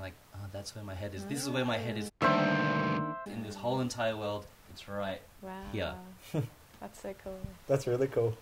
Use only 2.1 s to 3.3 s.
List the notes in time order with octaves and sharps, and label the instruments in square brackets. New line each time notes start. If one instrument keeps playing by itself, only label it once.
[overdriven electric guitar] D2 G2 [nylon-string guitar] D#3 A#3 D4 [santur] C5 E5